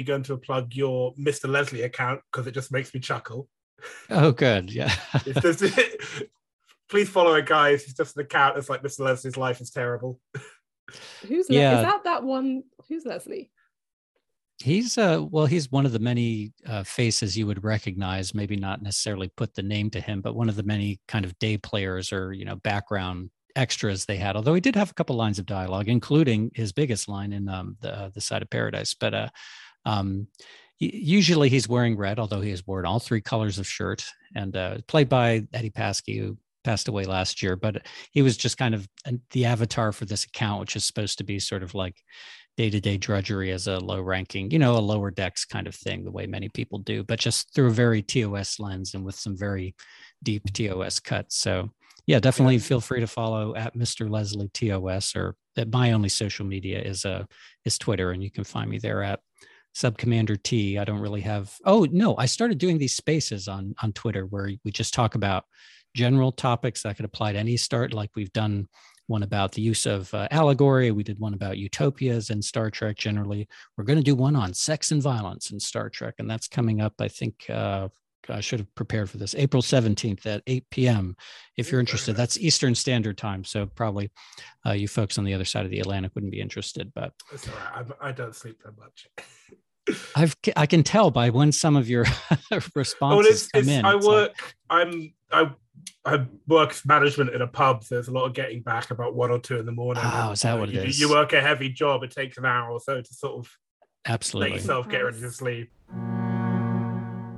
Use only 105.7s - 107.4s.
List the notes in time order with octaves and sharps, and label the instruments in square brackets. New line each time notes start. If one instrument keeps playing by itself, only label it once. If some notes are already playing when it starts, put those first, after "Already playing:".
[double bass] A#2 F#3